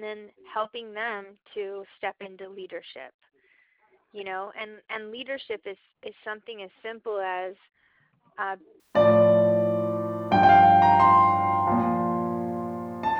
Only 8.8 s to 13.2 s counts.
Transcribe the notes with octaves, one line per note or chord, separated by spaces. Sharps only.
A2 F3 D5
G2 F3 G5
G5
F5
A#5
C6
A#2 F3
A5